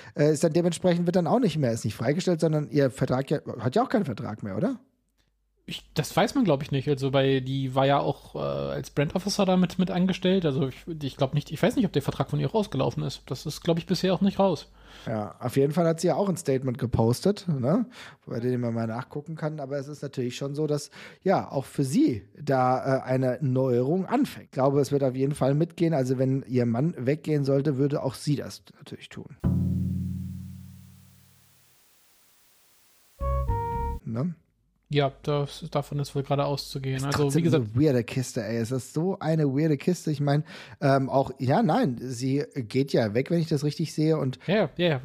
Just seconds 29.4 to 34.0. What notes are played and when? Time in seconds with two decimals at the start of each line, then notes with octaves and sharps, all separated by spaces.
29.44 F#2 C3 E3 F#3
33.21 C2 C#5
33.48 D#2 G#2 A#4
33.72 D1 C#2